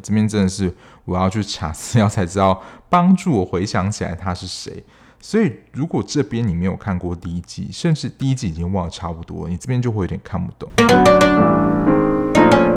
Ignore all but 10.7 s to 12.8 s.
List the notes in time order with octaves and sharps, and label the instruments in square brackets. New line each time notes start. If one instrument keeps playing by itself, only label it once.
[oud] A#3
[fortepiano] F#2 D3 F#3 [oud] B3
[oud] D4
D4
[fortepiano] A1 G2 E3 A3
D#3 G#3 C4
[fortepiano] A#1 A#2 F3 A3 D4 [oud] D#4
[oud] C#4